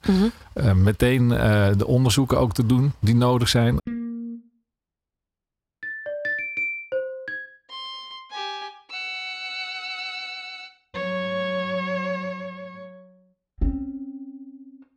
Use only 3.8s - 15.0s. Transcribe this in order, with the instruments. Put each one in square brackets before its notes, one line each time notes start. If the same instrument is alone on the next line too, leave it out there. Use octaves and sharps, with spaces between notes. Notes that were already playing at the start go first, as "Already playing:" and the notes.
[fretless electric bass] A#3
[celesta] A6
D5
A6
D7
D7
C5
G#6
[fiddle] C6
G4 G#5
[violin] F#5 E6
[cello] F#3 C#5
[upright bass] C4 C#4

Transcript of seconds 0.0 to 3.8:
Mhm. Meteen de onderzoeken ook te doen die nodig zijn.